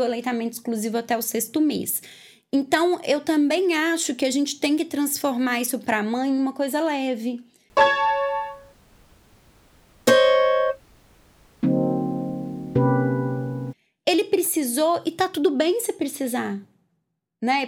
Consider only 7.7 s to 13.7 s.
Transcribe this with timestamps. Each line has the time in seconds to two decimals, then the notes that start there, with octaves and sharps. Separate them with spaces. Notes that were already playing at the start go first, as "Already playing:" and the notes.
7.77 C#5 A5 C#6 G#6
10.07 C5 C#5 D#5
11.63 D3 F#3 A#3 C4 D#4
12.75 C3 A#3 C#4 G4 B4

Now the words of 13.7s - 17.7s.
Ele precisou e tá tudo bem se precisar. Né?